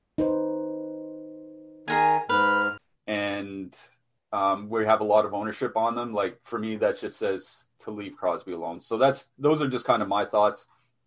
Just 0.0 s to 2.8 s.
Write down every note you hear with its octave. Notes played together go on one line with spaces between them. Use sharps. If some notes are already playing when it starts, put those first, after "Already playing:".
D#4 B4 C5
D#3 G#4 A#4 G#5
G#2 B4 F6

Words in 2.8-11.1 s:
and um, we have a lot of ownership on them, like for me, that just says to leave Crosby alone. So that's those are just kind of my thoughts.